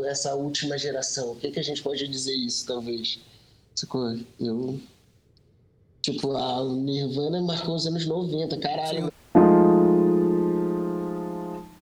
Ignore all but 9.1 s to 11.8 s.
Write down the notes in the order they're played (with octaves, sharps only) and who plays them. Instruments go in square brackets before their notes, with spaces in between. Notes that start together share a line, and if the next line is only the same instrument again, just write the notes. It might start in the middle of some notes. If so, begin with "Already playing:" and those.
[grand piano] F3 G#3 A3 D#4 F4